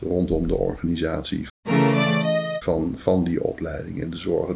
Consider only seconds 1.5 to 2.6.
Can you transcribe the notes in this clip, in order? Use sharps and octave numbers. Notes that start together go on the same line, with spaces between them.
C#3 E3 A3 A#4
D5
D#5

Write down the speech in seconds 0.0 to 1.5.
rondom de organisatie